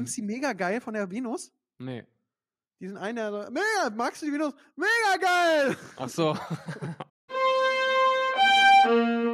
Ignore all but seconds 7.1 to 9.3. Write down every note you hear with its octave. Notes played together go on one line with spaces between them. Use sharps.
C5
G5
A#3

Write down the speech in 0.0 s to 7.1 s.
MC Mega geil von der Venus? Nee. Die sind einer, so, mega, magst du die Venus? Mega geil! Ach so.